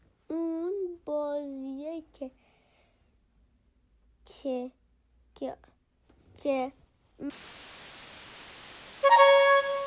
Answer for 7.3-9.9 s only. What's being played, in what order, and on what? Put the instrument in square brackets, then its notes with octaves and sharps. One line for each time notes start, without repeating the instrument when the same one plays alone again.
[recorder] C#5
A#5
C#5